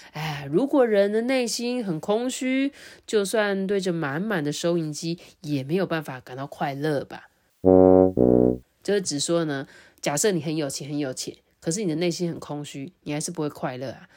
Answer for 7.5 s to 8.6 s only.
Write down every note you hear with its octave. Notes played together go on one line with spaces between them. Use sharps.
F#2
B1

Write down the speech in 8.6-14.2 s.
就是只说呢，假设你很有钱，很有钱，可是你的内心很空虚，你还是不会快乐啊。